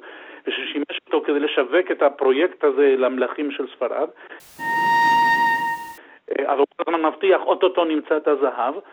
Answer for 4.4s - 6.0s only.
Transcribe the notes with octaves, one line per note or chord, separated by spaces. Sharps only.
A#5